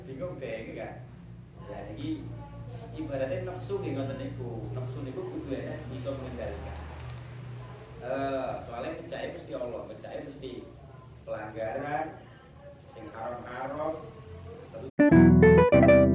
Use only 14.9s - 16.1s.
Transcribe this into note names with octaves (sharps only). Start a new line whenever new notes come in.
D4
E2 B2 F#3 E4
A4
B4
E2 C3 E3 G3 D5
E5
D5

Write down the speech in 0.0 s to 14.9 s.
bingung deh kan. Ya ini ibaratnya nafsu nggih ngoten niku. Nafsu niku kudu ana bisa mengendalikan. Eh soalnya percaya mesti Allah percaya mesti pelanggaran sing haram-haram terus